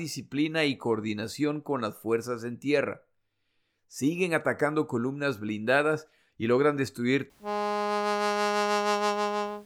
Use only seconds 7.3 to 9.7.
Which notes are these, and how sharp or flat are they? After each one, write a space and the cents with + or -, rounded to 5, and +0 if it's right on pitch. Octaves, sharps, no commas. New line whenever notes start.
G#3 -5